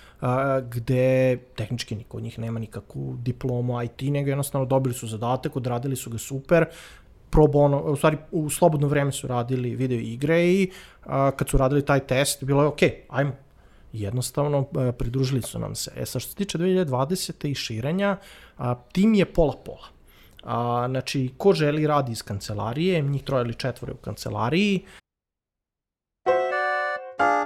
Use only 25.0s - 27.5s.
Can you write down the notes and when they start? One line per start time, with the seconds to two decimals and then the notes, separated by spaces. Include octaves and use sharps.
26.26 F#4 C5 E5
26.51 D5 F#5
27.19 D4 G#4 F5 F6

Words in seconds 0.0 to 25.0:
a, gde tehnički niko od njih nema nikakvu diplomu IT, nego jednostavno dobili su zadatak, odradili su ga super, pro bono, u stvari u slobodno vreme su radili video igre i a, kad su radili taj test, bilo je ok, ajmo, jednostavno e, pridružili su nam se. E sad što se tiče 2020. i širenja, a, tim je pola-pola. A, znači, ko želi radi iz kancelarije, njih troje ili četvore u kancelariji,